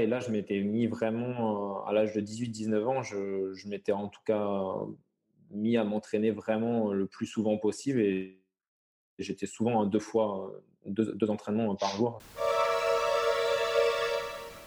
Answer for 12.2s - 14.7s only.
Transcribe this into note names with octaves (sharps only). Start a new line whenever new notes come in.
A#4 C#5 D5 E5 D6 E6